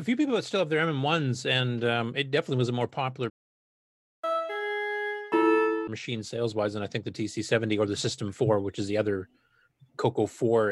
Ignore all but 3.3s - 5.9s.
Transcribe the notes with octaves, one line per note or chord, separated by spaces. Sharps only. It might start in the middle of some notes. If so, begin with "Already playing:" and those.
E5
G#4
E4 A4 B5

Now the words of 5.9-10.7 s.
machine sales wise than I think the TC70 or the System 4, which is the other Coco 4